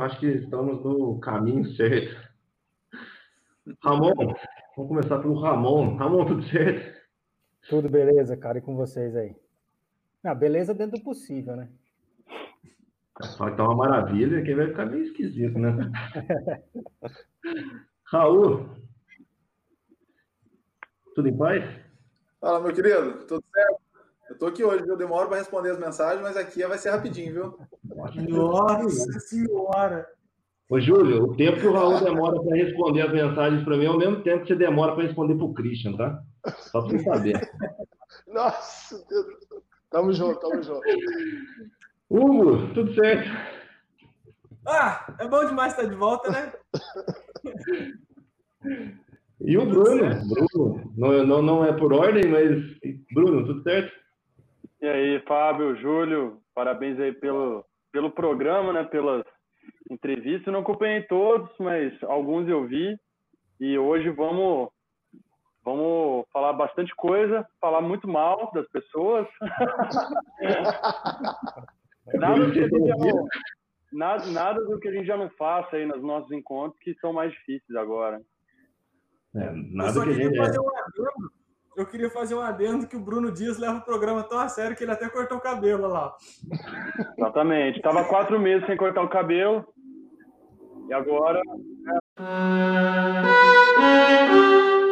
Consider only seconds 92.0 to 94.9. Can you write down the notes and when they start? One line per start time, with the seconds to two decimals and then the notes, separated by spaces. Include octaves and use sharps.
92.21 F#3
93.26 B4
93.80 C#4
94.30 G4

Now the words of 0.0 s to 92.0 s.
acho que estamos no caminho certo. Ramon, vamos começar pelo Ramon. Ramon, tudo certo? Tudo beleza, cara, e com vocês aí? Ah, beleza dentro do possível, né? Só que tá uma maravilha, que vai ficar meio esquisito, né? Raul, tudo em paz? Fala, meu querido, tudo certo? Eu tô aqui hoje, eu demoro para responder as mensagens, mas aqui vai ser rapidinho, viu? Nossa senhora! Ô, Júlio, o tempo que o Raul demora para responder as mensagens para mim é o mesmo tempo que você demora para responder para o Christian, tá? Só para você saber. Nossa, Deus. Tamo junto, tamo junto. Hugo, tudo certo? Ah, é bom demais estar de volta, né? E o Bruno, Bruno, não, não, não é por ordem, mas Bruno, tudo certo? E aí, Fábio, Júlio, parabéns aí pelo, pelo programa, né? Pelas entrevistas. Eu não acompanhei todos, mas alguns eu vi. E hoje vamos vamos falar bastante coisa, falar muito mal das pessoas. nada, do que a gente já não, nada, nada do que a gente já não faça aí nos nossos encontros que são mais difíceis agora. É, nada que a gente... fazer um adendo. Eu queria fazer um adendo que o Bruno Dias leva o programa tão a sério que ele até cortou o cabelo lá. Exatamente. Tava quatro meses sem cortar o cabelo. E agora é